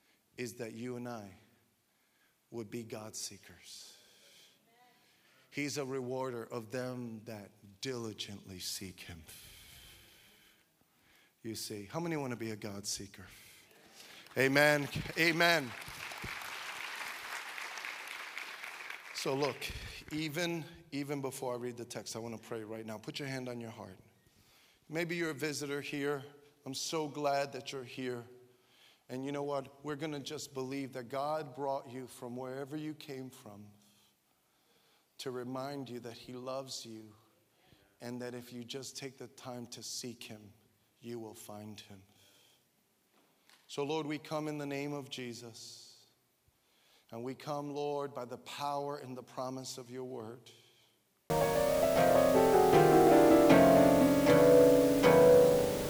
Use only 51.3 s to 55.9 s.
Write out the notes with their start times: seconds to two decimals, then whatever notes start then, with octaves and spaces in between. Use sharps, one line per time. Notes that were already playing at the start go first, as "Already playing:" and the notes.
Already playing: D#3 F#3 A#3
51.41 C#5
51.55 D5
51.68 D#5
51.82 E5
51.96 F2 C3 F3 A3 D#5 F5
52.09 D5
52.15 C#5 D#5
52.34 G4 A4
52.53 F#4 G#4
52.73 D#3 G3 C4 F4 G4
52.92 E4 F#4
53.07 F4
53.11 D4 E4
53.30 D4 E4
53.49 F2 C3 F3 A3 C#4 D#4
53.75 D4
54.01 C#4
54.26 C#3 E3 A3 D4
55.03 F#2 C#3 E3 G3 B3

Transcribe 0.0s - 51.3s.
is that you and I would be God seekers. He's a rewarder of them that diligently seek Him. You see, how many want to be a God seeker? Amen. Amen. So, look, even even before I read the text, I want to pray right now. Put your hand on your heart. Maybe you're a visitor here. I'm so glad that you're here. And you know what? We're going to just believe that God brought you from wherever you came from to remind you that He loves you and that if you just take the time to seek Him, you will find Him. So, Lord, we come in the name of Jesus. And we come, Lord, by the power and the promise of your word.